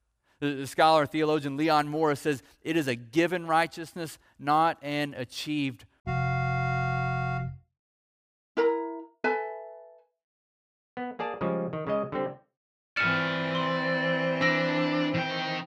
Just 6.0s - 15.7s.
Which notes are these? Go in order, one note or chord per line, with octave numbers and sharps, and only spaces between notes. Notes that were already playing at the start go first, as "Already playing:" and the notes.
F1 F#4 F5
E4 A#4 A#5
A4 B4 E5 G#5
B3
A#3 G#4 D5 A5
C#3 F3 G3 G#3
D#3
C#3 G#3 D#5
D3 G3 C4
E3 C4 D5 G#5 F6 C#7 E7
C6
D4 E6 A#6
D#3 G5